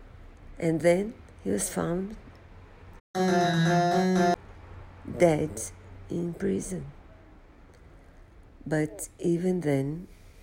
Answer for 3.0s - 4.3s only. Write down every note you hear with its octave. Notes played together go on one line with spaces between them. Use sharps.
F#3
F3
E3
E3
F3
F#3
F3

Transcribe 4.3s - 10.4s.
dead in prison. But even then,